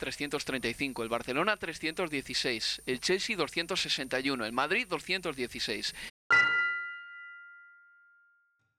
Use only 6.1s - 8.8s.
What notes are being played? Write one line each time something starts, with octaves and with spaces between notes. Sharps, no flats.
F6 B6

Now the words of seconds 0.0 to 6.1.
335, el Barcelona 316, el Chelsea 261, el Madrid 216